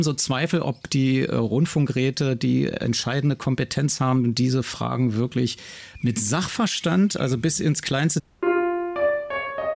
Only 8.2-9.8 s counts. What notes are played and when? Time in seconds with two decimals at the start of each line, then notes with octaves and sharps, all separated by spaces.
8.43 F4
8.96 D5
9.30 C#5
9.58 D#5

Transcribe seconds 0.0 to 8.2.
so Zweifel, ob die äh, Rundfunkräte die entscheidende Kompetenz haben, diese Fragen wirklich mit Sachverstand, also bis ins kleinste